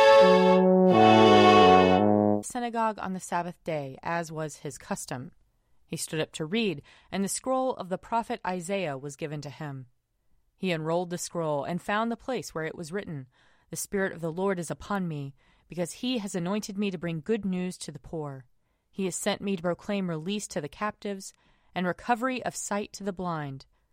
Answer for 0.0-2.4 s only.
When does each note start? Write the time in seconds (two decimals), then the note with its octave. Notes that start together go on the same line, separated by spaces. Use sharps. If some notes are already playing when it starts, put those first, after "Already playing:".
Already playing: A4 C#5
0.22 F#3
0.92 A2 F#4 A4
1.28 G#2
1.63 F#2
1.99 G#2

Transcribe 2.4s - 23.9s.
synagogue on the Sabbath day, as was his custom. He stood up to read, and the scroll of the prophet Isaiah was given to him. He unrolled the scroll and found the place where it was written, The Spirit of the Lord is upon me, because he has anointed me to bring good news to the poor. He has sent me to proclaim release to the captives and recovery of sight to the blind,